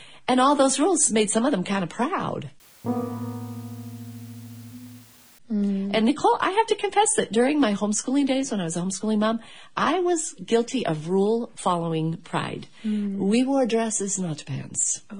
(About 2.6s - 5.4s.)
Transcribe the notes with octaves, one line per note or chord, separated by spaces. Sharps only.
A2 A#3 B3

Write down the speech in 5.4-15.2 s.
Mm. And Nicole, I have to confess that during my homeschooling days, when I was a homeschooling mom, I was guilty of rule following pride. Mm. We wore dresses, not pants, oh.